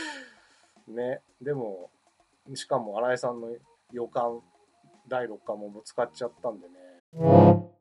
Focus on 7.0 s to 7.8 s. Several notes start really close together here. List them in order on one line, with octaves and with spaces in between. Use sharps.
E3 C#3 G#2 F3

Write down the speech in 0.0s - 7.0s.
ね、でも、しかも新井さんの予感、第6巻もぶつかっちゃったんでね、